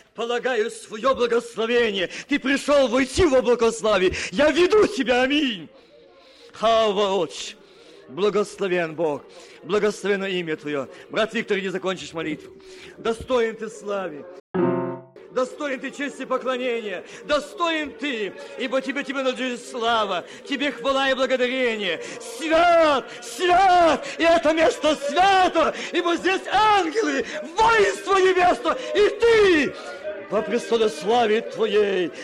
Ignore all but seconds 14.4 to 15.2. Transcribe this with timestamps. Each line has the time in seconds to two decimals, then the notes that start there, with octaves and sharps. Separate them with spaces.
14.54 F#3
14.58 F3
14.62 C3